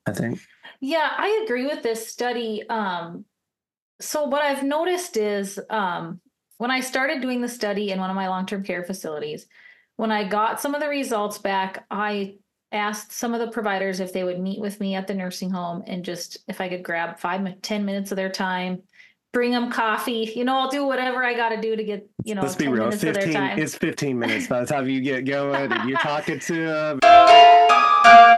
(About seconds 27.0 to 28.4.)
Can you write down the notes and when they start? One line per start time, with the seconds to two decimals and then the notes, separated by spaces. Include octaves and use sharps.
27.02 E4 F4 C5 F5
27.27 F4 A4 A#5 B5
27.69 G#5 D6 D#6
28.04 A#3 F5 D6 F#6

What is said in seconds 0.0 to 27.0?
I think. Yeah, I agree with this study. Um, so what I've noticed is um, when I started doing the study in one of my long-term care facilities, when I got some of the results back, I asked some of the providers if they would meet with me at the nursing home and just if I could grab five, ten minutes of their time, bring them coffee. You know, I'll do whatever I got to do to get, you know, let's be real. 15, it's 15 minutes by the time you get going and you're talking to them.